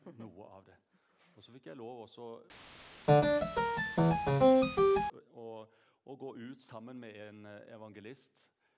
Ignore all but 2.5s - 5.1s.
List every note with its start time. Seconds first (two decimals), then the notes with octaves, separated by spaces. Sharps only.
3.08 D3
3.22 D4
3.41 E5
3.57 A#4
3.77 A5
3.98 E2
4.11 G#5
4.27 C#3
4.41 C4
4.62 D#6
4.77 G4
4.96 G#5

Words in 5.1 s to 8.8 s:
å, å gå ut sammen med en evangelist.